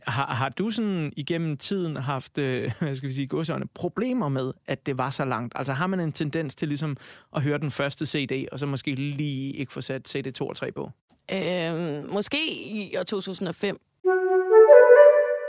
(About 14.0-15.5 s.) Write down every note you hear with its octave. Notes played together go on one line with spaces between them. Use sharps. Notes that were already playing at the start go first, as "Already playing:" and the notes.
F#4
F#4
A4
D5
B4
B4
D5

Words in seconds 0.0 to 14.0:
har, har du sådan igennem tiden haft, øh, hvad skal vi sige, godsøjne, problemer med, at det var så langt? Altså har man en tendens til ligesom at høre den første CD, og så måske lige ikke få sat CD 2 og 3 på? Øh, måske i år 2005,